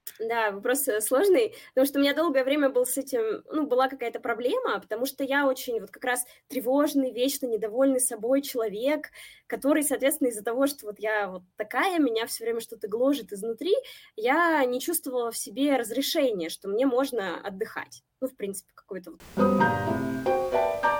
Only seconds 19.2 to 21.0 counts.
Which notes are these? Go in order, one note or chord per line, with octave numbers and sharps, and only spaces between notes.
F#2 G3 B3 C5 D#6
G1 A#2 G4 A#5 G6
C3 A3 E4
F#4 C5 G5
A#4 B4 D5 E5 G5 A5
D5 A5 A#5 D6 G6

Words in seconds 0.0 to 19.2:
Да, вопрос э, сложный, потому что у меня долгое время был с этим, ну, была какая-то проблема, потому что я очень вот как раз тревожный, вечно недовольный собой человек, который, соответственно, из-за того, что вот я вот такая, меня все время что-то гложет изнутри, я не чувствовала в себе разрешения, что мне можно отдыхать ну, в принципе, какое-то вот